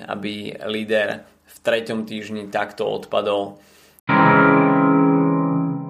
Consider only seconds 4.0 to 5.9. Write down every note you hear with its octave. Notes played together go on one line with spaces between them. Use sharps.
C#3 E3 G#3 C4 G#4 A#4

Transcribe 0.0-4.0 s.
aby líder v treťom týždni takto odpadol.